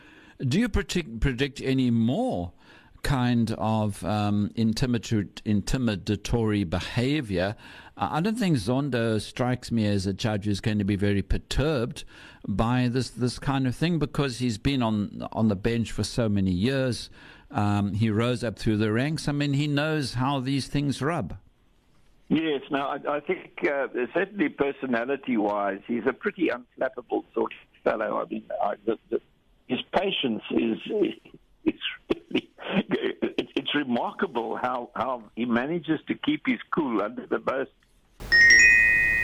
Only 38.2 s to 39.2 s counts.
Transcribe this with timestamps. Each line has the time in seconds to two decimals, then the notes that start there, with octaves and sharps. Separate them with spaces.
38.32 A#6
38.41 C7
38.50 B6
38.59 D#7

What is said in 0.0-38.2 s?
Do you predict, predict any more kind of um, intimidatory behavior. I don't think Zondo strikes me as a judge who's going to be very perturbed by this this kind of thing because he's been on on the bench for so many years. Um, he rose up through the ranks. I mean, he knows how these things rub. Yes, now I, I think uh, certainly personality-wise, he's a pretty unflappable sort of fellow. I mean, I, the, the, his patience is it's really it's remarkable how how he manages to keep his cool under the most